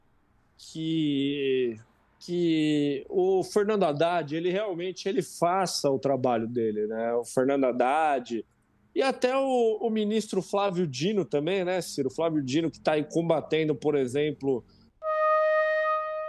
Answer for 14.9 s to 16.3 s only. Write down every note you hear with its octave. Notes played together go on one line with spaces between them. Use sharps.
D#5